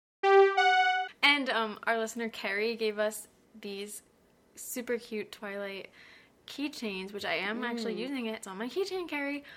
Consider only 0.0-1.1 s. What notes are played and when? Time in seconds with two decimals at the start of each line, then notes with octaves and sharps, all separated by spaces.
0.23 G4
0.57 F#5